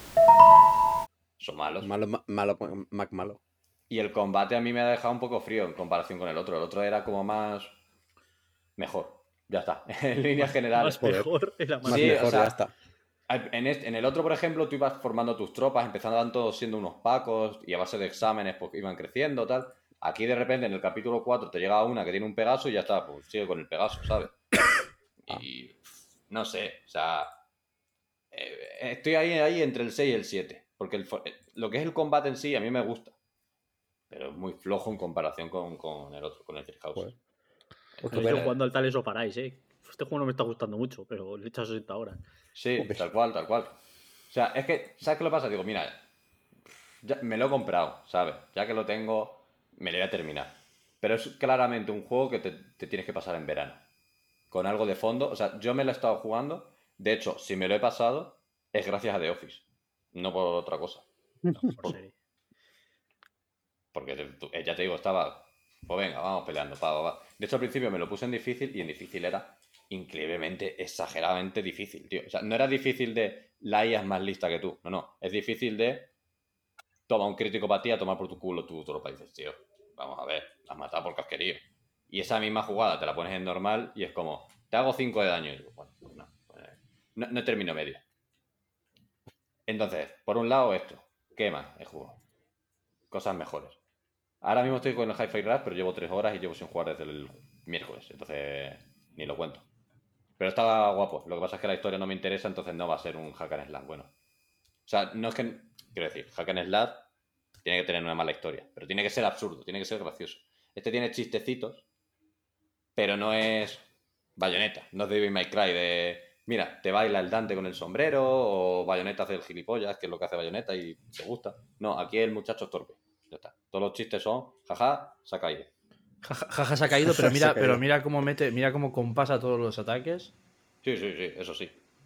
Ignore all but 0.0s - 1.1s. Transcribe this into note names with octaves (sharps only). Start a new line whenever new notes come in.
E5
A#5
B5
A5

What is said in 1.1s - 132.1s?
Son malos. Malo, ma- malo, Mac malo. Y el combate a mí me ha dejado un poco frío en comparación con el otro. El otro era como más. mejor. Ya está. En líneas generales. Más mejor. era más Más Sí, o mejor, sea, ya está. En, este- en el otro, por ejemplo, tú ibas formando tus tropas, empezaban todos siendo unos pacos y a base de exámenes pues, iban creciendo, tal. Aquí de repente en el capítulo 4 te llega una que tiene un Pegaso y ya está, pues sigue con el Pegaso, ¿sabes? Y no sé, o sea, eh, estoy ahí, ahí entre el 6 y el 7, porque el eh, lo que es el combate en sí a mí me gusta, pero es muy flojo en comparación con, con el otro, con el Three House. Joder. Yo Otro Pero- verde. jugando al Tales of Paradise, eh. Este juego no me está gustando mucho, pero le he echado 60 horas. Sí, tal cual, tal cual. O sea, es que, ¿sabes qué lo pasa? Digo, mira, ya me lo he comprado, ¿sabes? Ya que lo tengo, me lo voy a terminar. Pero es claramente un juego que te, te tienes que pasar en verano. Con algo de fondo. O sea, yo me lo he estado jugando. De hecho, si me lo he pasado, es gracias a The Office. No por otra cosa. No, por serie. Porque eh, ya te digo, estaba. Pues venga, vamos peleando, pa, pa, pa. De hecho, al principio me lo puse en difícil y en difícil era increíblemente, exageradamente difícil, tío. O sea, no era difícil de la IA es más lista que tú. No, no. Es difícil de. Toma un crítico para ti a tomar por tu culo tu tropa. Y dices, tío, vamos a ver, has matado porque has querido. Y esa misma jugada te la pones en normal y es como, te hago 5 de daño. Y digo, bueno, pues no, pues, no, no termino medio. Entonces, por un lado, esto. ¿Qué más he jugado? Cosas mejores. Ahora mismo estoy con el Hi-Fi Rush, pero llevo 3 horas y llevo sin jugar desde el miércoles. Entonces, ni lo cuento. Pero estaba guapo. Lo que pasa es que la historia no me interesa, entonces no va a ser un hack and slash bueno. O sea, no es que. Quiero decir, hack and tiene que tener una mala historia, pero tiene que ser absurdo, tiene que ser gracioso. Este tiene chistecitos, pero no es bayoneta, no es Devil May Cry de. Mira, te baila el Dante con el sombrero, o bayoneta hace el gilipollas, que es lo que hace bayoneta y te gusta. No, aquí el muchacho es torpe. Ya está. Todos los chistes son, jaja, se ha caído. Jaja, se ha caído, pero mira, pero mira cómo mete, mira cómo compasa todos los ataques. Sí, sí, sí, eso sí.